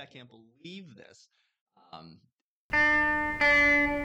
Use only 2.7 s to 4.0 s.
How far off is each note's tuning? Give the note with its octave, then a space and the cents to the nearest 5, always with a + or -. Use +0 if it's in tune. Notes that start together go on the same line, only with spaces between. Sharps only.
D4 +35
D4 -25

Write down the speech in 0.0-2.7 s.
I can't believe this. Um